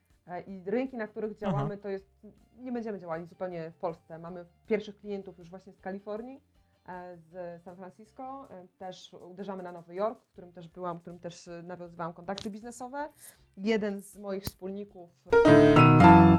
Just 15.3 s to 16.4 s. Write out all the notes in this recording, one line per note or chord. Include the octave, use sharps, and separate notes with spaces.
A#4
A2 D3 D#4
B2 D#3 E6 D#7
F#2 E3 F5 A5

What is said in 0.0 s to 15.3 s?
E, I rynki, na których działamy, to jest, nie będziemy działali zupełnie w Polsce. Mamy pierwszych klientów już właśnie z Kalifornii, e, z San Francisco. E, Też uderzamy na Nowy Jork, w którym też byłam, w którym też nawiązywałam kontakty biznesowe. Jeden z moich wspólników